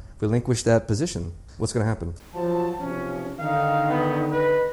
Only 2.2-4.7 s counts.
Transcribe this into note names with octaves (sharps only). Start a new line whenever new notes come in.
F3 F#3 A5
B1 C3 F3 C#4
D3 D#3 D#4 F5
B3
B4 D#5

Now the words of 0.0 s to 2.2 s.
relinquish that position? What's going to happen?